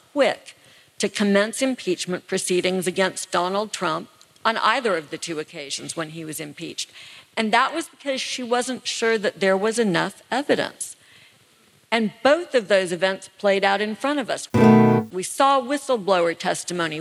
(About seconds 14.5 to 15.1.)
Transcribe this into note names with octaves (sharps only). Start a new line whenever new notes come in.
B2 D#3 A3 B3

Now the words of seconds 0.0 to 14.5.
quick to commence impeachment proceedings against Donald Trump on either of the two occasions when he was impeached. And that was because she wasn't sure that there was enough evidence. And both of those events played out in front of us.